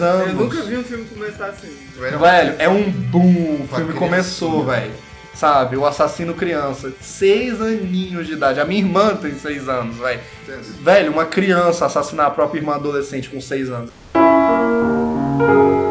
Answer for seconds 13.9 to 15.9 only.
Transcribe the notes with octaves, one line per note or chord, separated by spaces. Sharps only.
C#4 E4
A#3
D#2
C#3
A#4
F#2 G#4